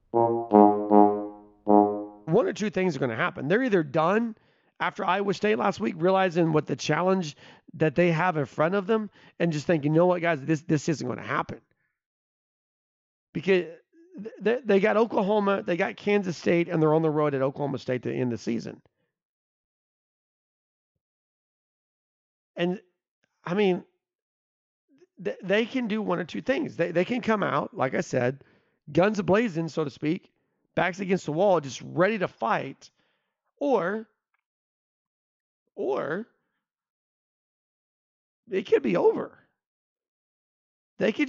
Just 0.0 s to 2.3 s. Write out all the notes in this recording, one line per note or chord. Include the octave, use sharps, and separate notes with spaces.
A#2
G#2
G#2
G#2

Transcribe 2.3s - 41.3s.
one or two things are going to happen. They're either done after Iowa State last week, realizing what the challenge that they have in front of them, and just thinking, you know what, guys, this this isn't going to happen because they, they got Oklahoma, they got Kansas State, and they're on the road at Oklahoma State to end the season. And I mean, th- they can do one or two things. They, they can come out, like I said, guns blazing, so to speak, backs against the wall, just ready to fight, or, or it could be over. They could